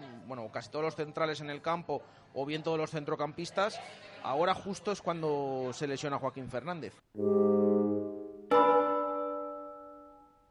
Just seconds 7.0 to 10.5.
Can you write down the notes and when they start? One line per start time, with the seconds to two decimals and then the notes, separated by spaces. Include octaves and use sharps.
7.17 G#2 G4
8.51 D4 B4 G#5 B5 E6